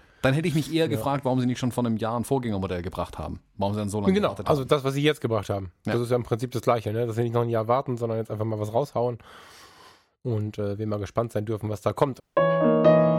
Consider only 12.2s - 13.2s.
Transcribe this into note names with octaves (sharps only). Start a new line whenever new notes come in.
E3 C#5
A#3 D#4
E3 D#5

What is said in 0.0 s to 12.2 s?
Dann hätte ich mich eher ja. gefragt, warum sie nicht schon vor einem Jahr ein Vorgängermodell gebracht haben. Warum sie dann so lange genau. haben. Also das, was sie jetzt gebracht haben. Das ist ja im Prinzip das Gleiche, ne? Dass sie nicht noch ein Jahr warten, sondern jetzt einfach mal was raushauen. Und äh, wir mal gespannt sein dürfen, was da kommt.